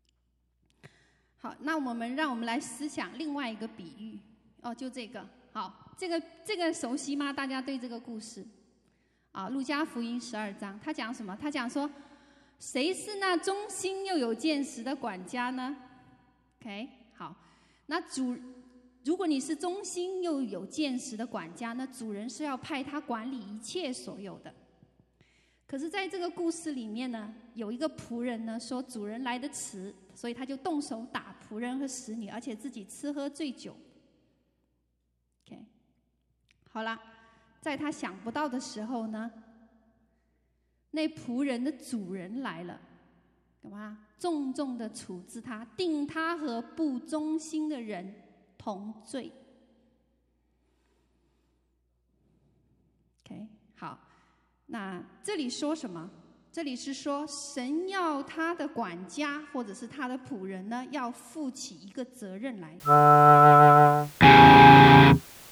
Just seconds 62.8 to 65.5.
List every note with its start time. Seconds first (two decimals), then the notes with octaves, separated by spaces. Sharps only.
62.86 D3 E6
64.22 E2 C#3 G4 G#5